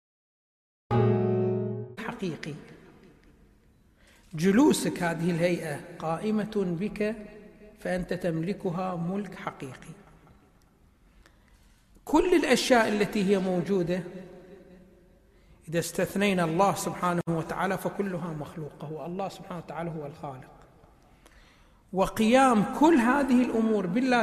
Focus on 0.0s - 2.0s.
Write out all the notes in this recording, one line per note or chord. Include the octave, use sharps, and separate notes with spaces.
A#2 F#3 G#3 A3 G#4 C#5